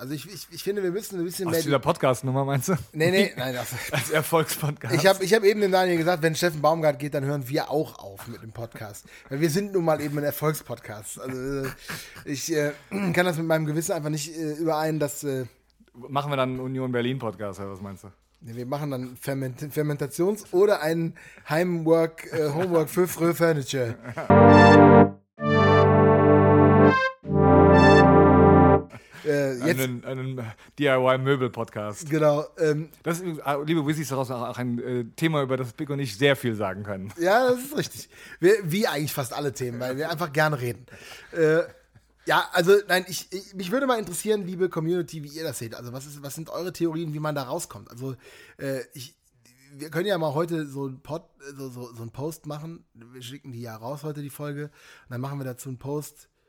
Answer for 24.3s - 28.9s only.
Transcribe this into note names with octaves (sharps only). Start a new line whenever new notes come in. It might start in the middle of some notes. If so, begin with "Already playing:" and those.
Already playing: G2 D3 G3 A#3
A5
G2 D3 A3 D5
C5
F2 D3 G3
A5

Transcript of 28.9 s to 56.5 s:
Äh, jetzt, Einen, einen DIY-Möbel-Podcast. genau. Ähm, Das ist, äh, liebe Wissys, daraus auch ein äh, Thema, über das Pick und ich sehr viel sagen können. Ja, das ist richtig. Wir, wie eigentlich fast alle Themen, weil wir einfach gerne reden. Äh, ja, also nein, ich, ich mich würde mal interessieren, liebe Community, wie ihr das seht. Also was ist, was sind eure Theorien, wie man da rauskommt? Also äh, ich, wir können ja mal heute so ein Pod, so, so, so ein Post machen. Wir schicken die ja raus heute die Folge und dann machen wir dazu einen Post,